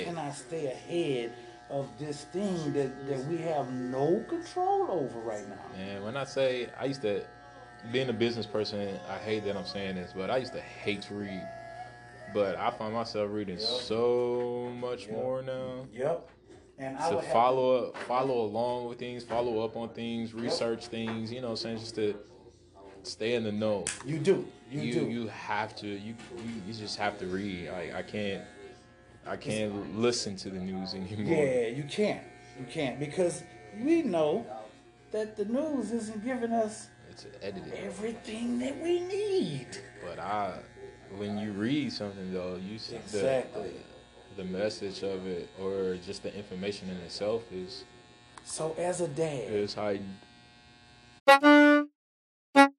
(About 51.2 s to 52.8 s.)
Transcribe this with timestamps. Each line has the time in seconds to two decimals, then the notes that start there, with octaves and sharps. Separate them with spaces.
51.29 C#4
51.44 D4
52.57 C#4